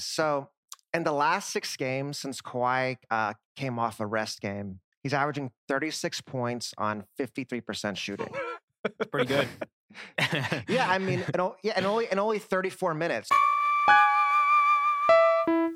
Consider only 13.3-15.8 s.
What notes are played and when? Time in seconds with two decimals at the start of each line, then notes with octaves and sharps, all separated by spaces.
13.31 C#6 D6
13.88 G#5 F#6 G#6
15.09 E5
15.47 E4